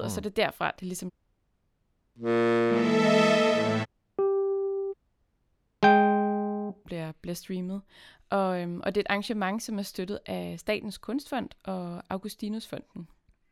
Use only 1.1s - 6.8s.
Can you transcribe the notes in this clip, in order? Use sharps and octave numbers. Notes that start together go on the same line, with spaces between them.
A#2
E3 G#3 A#3 A4 E5
D#5
A2
G4
G#3 G5